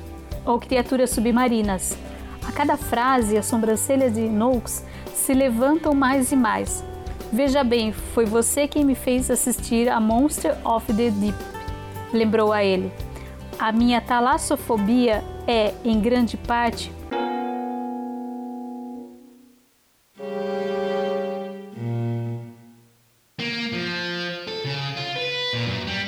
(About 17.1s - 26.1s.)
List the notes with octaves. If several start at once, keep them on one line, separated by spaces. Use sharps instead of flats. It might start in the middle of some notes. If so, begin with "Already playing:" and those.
B3 C#4 F4 A#4 F#5 G#5
C#3 G3 G4
A#2
A#3
F3
A4
C#3
F4
B4
A#2
F#2
G3